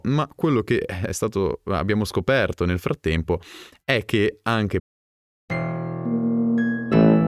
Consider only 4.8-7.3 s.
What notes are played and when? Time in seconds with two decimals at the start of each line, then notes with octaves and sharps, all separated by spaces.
5.50 E1 C7
6.06 A#3
6.58 G#6
6.91 A1 E3 A3 E6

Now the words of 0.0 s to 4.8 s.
ma quello che è stato, abbiamo scoperto nel frattempo è che anche